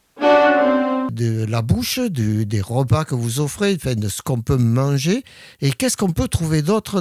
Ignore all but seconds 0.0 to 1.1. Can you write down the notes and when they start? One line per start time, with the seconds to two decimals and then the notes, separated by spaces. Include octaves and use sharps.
0.20 C#4 D4 F#4
0.56 C4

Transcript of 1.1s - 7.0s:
de la bouche, des repas que vous offrez, de ce qu'on peut manger. Et qu'est-ce qu'on peut trouver d'autre